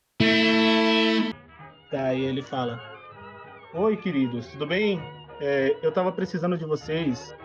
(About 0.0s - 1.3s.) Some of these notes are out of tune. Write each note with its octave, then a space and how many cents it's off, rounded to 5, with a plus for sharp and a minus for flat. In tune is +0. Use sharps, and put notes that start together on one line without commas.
A3 +25 E4 +0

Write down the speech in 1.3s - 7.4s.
Daí ele fala: Oi, queridos, tudo bem? É, eu tava precisando de vocês.